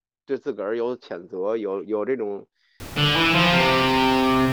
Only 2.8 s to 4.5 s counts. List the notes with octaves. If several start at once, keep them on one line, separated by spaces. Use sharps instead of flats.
D3
E3
F3
C3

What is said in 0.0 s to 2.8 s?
对自个儿有谴责，有有这种。